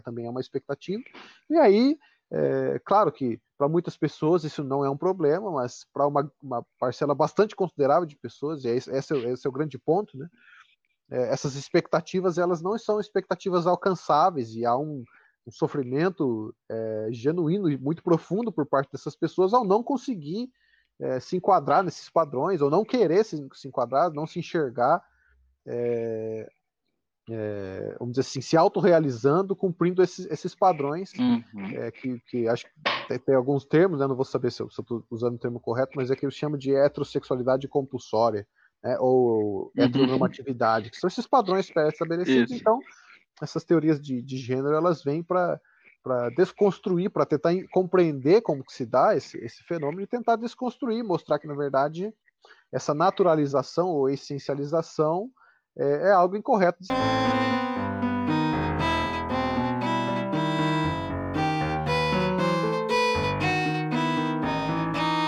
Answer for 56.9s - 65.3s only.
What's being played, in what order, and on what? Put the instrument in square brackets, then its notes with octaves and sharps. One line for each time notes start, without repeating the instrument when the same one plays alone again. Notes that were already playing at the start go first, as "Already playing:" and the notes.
Already playing: [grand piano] A1 [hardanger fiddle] C4
[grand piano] A2
B3
B3
G2
B3
[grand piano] D#3 [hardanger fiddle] D#4
[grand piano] E1
[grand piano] E1 [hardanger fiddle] E4
[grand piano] E1
[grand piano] B2 [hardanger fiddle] C4
[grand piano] B2
[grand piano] G3 [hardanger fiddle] E4
[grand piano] G3
[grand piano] D#3 [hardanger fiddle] E4
[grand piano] D#3
F#1
F#1
[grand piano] D#3 [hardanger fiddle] G4
[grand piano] D#2
[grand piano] D#2 [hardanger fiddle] B4
[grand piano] F#3
[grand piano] E3 [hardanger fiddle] C5
[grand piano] A3
[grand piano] A3 [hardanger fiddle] B4
[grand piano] G1
[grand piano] D#3 [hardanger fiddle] F#4
[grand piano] D#3
[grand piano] B3 [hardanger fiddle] E4
[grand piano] D#3
[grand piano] A1 [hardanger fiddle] D#4
[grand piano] E3
[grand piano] E3 [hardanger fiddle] D#4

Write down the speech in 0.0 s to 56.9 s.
também é uma expectativa. E aí, é, claro que para muitas pessoas isso não é um problema, mas para uma, uma, parcela bastante considerável de pessoas, e esse, esse, é, esse é o grande ponto, né, é, essas expectativas elas não são expectativas alcançáveis e há um, um sofrimento é, genuíno e muito profundo por parte dessas pessoas ao não conseguir é, se enquadrar nesses padrões, ou não querer se, se enquadrar, não se enxergar, é, é vamos dizer assim, se autorrealizando, cumprindo esses, esses padrões, uhum. É, que, que, acho que tem, tem, alguns termos, né, não vou saber se eu estou usando o termo correto, mas é que eles chamam de heterossexualidade compulsória, né, ou uhum. heteronormatividade, que são esses padrões pré-estabelecidos, então essas teorias de, de gênero, elas vêm para para desconstruir, para tentar compreender como que se dá esse, esse fenômeno e tentar desconstruir, mostrar que na verdade essa naturalização ou essencialização é, é algo incorreto de